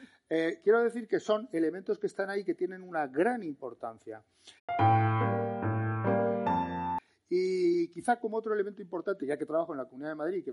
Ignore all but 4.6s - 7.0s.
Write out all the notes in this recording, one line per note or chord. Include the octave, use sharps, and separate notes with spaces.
F5
A2 G5
G3 A#3
A2
G3 A#3
F2 A5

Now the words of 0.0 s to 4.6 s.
Eh, quiero decir que son elementos que están ahí que tienen una gran importancia.